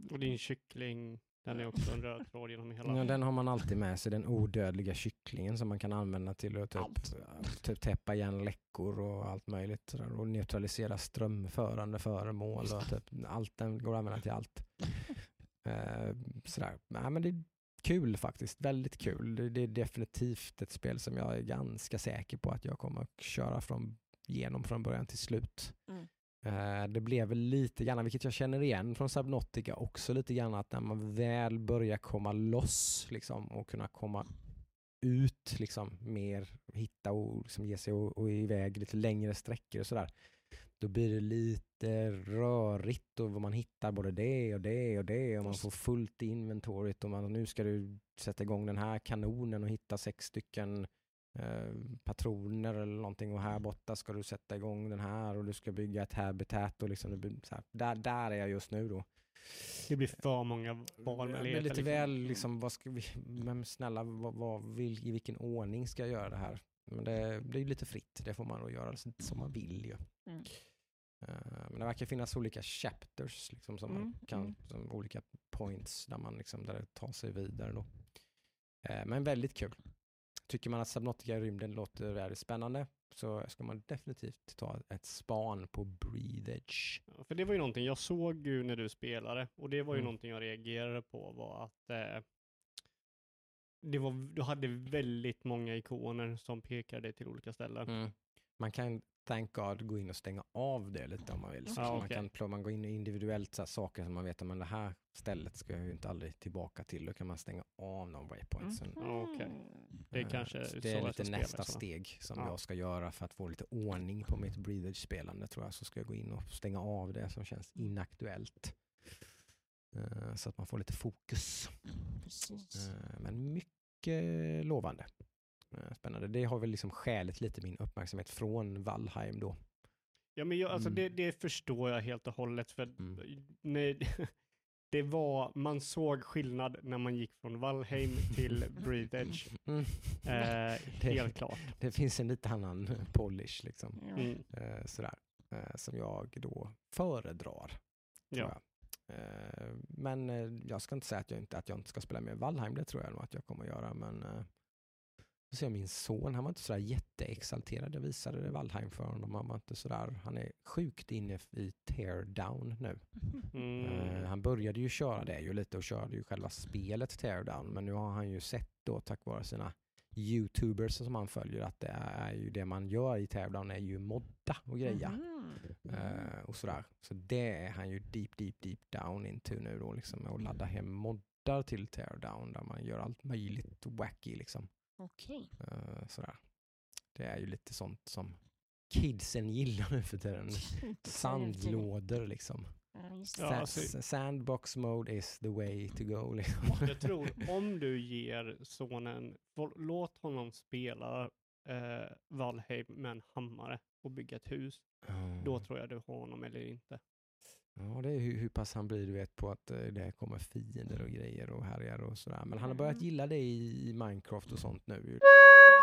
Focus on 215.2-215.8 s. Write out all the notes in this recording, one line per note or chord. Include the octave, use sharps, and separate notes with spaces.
C#5